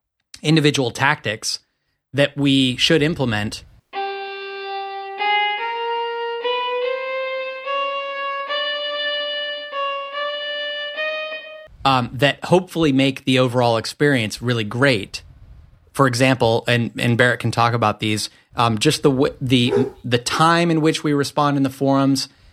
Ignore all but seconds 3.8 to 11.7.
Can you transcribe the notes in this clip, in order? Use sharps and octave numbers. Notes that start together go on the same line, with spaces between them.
G4
G#4
A#4
B4
C5
C#5
D5
C#5
D5
D#5